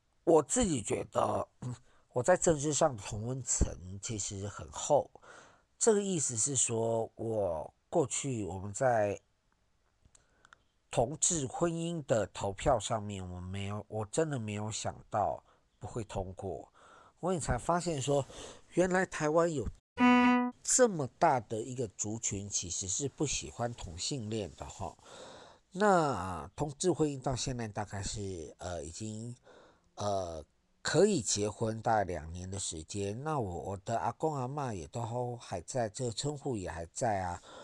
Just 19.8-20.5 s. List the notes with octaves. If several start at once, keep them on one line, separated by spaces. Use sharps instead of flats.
B3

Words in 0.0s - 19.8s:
我自己觉得，我在政治上的同温层其实很厚，这个意思是说，我过去我们在同志婚姻的投票上面，我没有，我真的没有想到不会通过，我也才发现说，原来台湾有。